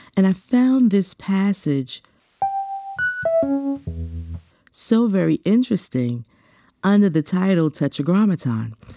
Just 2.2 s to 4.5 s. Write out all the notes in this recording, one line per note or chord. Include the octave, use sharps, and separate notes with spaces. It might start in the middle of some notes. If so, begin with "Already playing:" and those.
G5
F#6
E5
C#4
E2